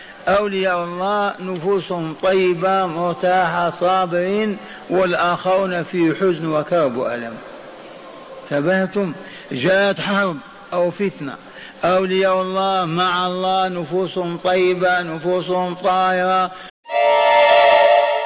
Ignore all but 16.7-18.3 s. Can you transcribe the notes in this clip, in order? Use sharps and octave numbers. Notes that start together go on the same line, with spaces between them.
A4 D5 E5 F5 A#5